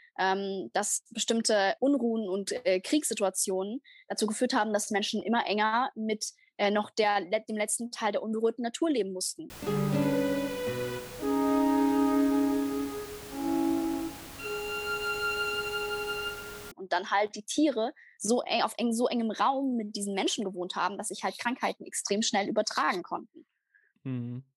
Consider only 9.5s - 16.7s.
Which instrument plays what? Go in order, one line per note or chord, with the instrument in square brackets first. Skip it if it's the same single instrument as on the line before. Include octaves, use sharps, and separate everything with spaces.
[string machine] D3 G3 [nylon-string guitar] D4 G#4
[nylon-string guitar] C#4 D4 [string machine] B4
[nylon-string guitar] B2
[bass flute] C#4 [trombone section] D#4 [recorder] G#4
[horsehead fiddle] C#4 E4
[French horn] G#4 [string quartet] F6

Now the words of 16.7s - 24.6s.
Und dann halt die Tiere so eng, auf eng, so engem Raum mit diesen Menschen gewohnt haben, dass sich halt Krankheiten extrem schnell übertragen konnten. Mhm.